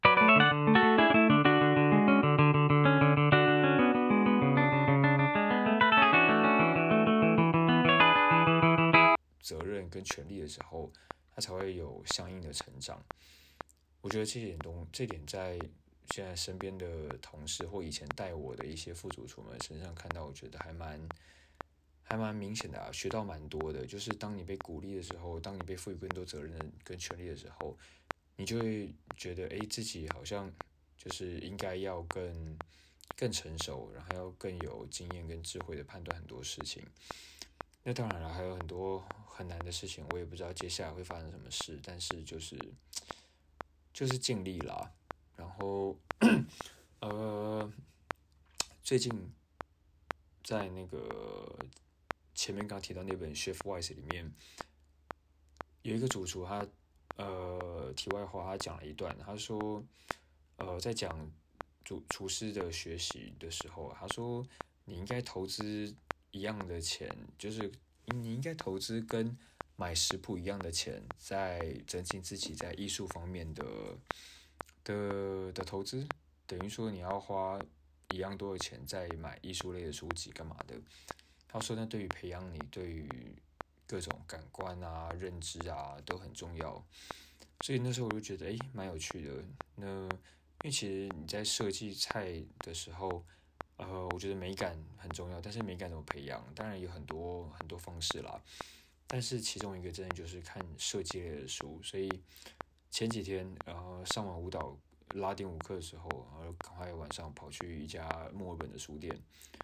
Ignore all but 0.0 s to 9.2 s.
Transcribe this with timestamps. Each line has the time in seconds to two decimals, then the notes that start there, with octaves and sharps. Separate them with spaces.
0.05 F#3 B4 D5
0.17 A3 B4 D5
0.28 C#5 E5
0.36 D3 D5 F#5
0.51 D3
0.67 A3
0.75 F#4 A4
0.83 A3
0.98 D4 E4 G#4
1.10 D4
1.14 A3 E4
1.30 D3 D4
1.45 D3 D4 F#4
1.61 D3
1.76 D3
1.92 G#3
2.08 C#4
2.23 D3
2.39 D3
2.54 D3
2.70 D3
2.85 C#4
3.01 D3
3.17 D3
3.32 D3 D4 F#4
3.48 D3
3.64 C#4
3.79 B3
3.95 B3
4.10 G#3
4.26 B3
4.42 C#3
4.57 D4
4.72 C#3
4.88 C#3
5.04 D4
5.19 D4
5.35 G#3
5.51 B3
5.66 A3
5.81 A3 B4
5.92 A4
5.97 C#4 G#4
6.13 E3 D4 F#4
6.29 A3
6.44 C#4
6.59 E3
6.76 E3
6.91 A3
7.07 A3
7.22 E3
7.38 E3
7.54 E3
7.69 B3
7.85 E3 C#5
8.00 D4 G#4 B4
8.16 D4
8.31 E3
8.47 E3
8.63 E3
8.78 E3
8.93 E3 E4 G#4